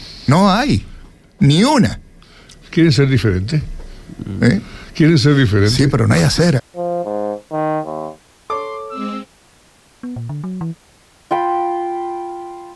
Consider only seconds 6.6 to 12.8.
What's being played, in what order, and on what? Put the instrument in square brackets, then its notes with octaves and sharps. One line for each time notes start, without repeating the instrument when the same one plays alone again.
[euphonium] F3
G#2
D#3
D#2
[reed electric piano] A4 C#5 [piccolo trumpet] C6 [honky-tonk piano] D6
[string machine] G#3 C4 [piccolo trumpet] E6
[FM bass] B3
A#2
D3
F#3
E3
[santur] F4 G5 B5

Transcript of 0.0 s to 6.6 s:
No hay. Ni una. ¿Quieren ser diferentes? ¿eh? ¿Quieren ser diferentes? Sí, pero no hay acera.